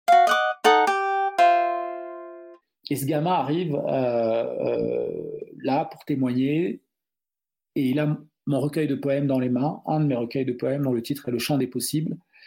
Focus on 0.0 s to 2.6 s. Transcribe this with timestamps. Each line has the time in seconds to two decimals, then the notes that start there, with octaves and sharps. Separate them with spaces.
0.08 F#4 F5
0.27 D#5 F#5 D6
0.64 D#4 A4 F#5 D#6
0.87 G4
1.38 F4 C5 E5